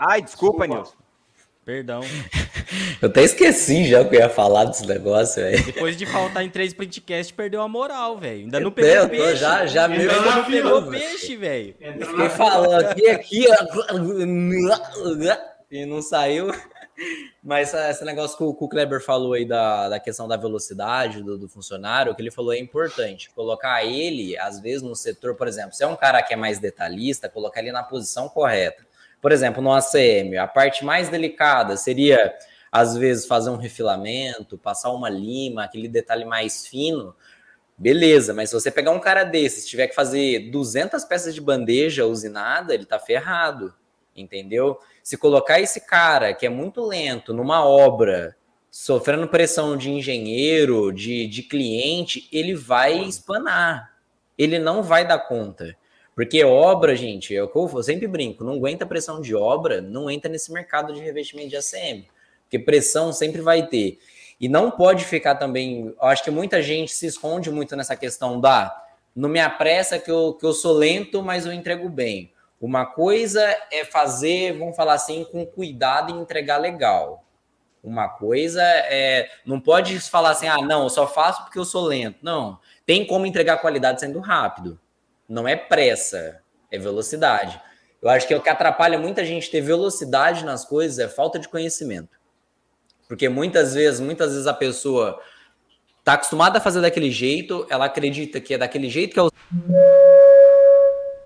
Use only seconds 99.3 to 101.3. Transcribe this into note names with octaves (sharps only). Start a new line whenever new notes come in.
F3
C#5